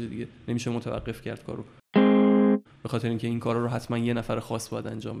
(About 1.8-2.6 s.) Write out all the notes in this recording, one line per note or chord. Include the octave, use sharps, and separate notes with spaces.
G#3 C4